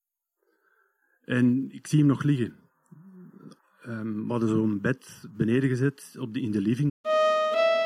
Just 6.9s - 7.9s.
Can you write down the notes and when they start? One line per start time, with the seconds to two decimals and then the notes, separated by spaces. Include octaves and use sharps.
7.07 D#5
7.55 E5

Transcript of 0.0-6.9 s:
En ik zie hem nog liggen. Um, we hadden zo'n bed beneden gezet op in de living.